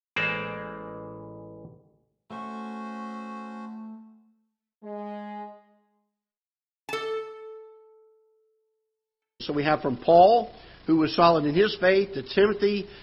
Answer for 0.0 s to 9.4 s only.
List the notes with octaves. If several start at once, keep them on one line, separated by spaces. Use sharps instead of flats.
A1 E3 G#3 A#3 C5 D5
A3 C#4 F#4 C5 C#6
G#3
A4 A5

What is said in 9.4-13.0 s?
So we have from Paul, who was solid in his faith, to Timothy,